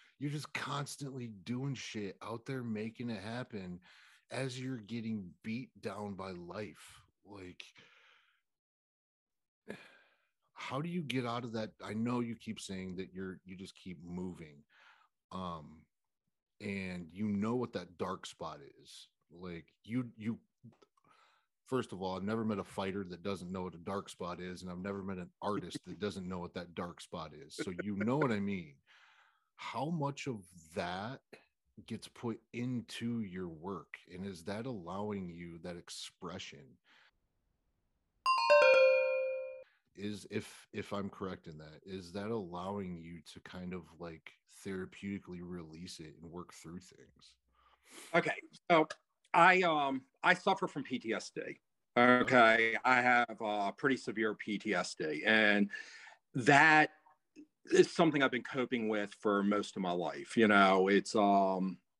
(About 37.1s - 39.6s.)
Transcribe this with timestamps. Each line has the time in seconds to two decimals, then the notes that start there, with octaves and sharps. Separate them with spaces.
38.26 C6
38.38 A#5
38.50 D5
38.62 C5
38.74 C5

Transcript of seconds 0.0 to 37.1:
you're just constantly doing shit out there making it happen as you're getting beat down by life. Like how do you get out of that? I know you keep saying that you're you just keep moving um and you know what that dark spot is. Like you you first of all i've never met a fighter that doesn't know what a dark spot is and i've never met an artist that doesn't know what that dark spot is. So you know what i mean. How much of that gets put into your work and is that allowing you that expression